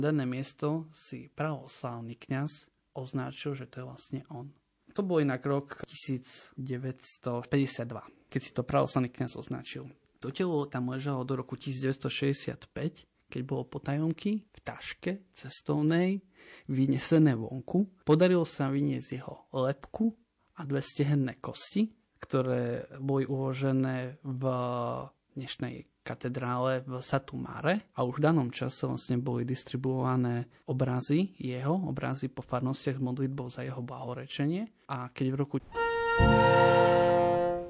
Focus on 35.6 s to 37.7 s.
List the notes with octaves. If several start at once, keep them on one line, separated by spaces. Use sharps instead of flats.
A#4 A#5
A2 C#3 F3